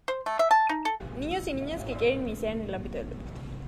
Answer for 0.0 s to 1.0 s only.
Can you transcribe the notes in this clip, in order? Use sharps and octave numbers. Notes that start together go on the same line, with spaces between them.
C5
A3
E5
A5
D#4
A4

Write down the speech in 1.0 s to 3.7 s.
niños y niñas que quieren iniciar en el ámbito del deporte.